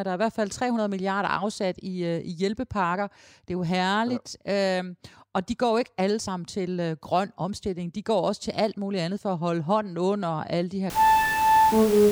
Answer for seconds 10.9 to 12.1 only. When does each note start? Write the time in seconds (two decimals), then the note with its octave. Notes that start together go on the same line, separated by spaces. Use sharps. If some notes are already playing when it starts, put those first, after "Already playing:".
10.94 A5
11.72 A3
11.87 G#3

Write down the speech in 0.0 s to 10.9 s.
der er i hvert fald 300 milliarder afsat i, øh, i hjælpepakker. Det er jo herligt. Ja. Øhm, og de går ikke alle sammen til øh, grøn omstilling. De går også til alt muligt andet for at holde hånden under alle de her